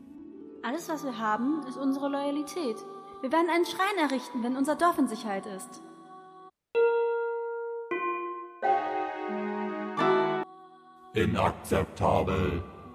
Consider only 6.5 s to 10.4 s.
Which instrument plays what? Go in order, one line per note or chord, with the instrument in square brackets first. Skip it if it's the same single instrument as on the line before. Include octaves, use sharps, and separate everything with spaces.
[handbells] A#4
F4
[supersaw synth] D#4 F#4 G#4 [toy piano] C#5 F5 G5
[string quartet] G#3
[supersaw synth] D#3 G#3 [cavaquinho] E4 A5 D6 [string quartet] F#4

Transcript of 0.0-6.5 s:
Alles, was wir haben, ist unsere Loyalität. Wir werden einen Schrein errichten, wenn unser Dorf in Sicherheit ist.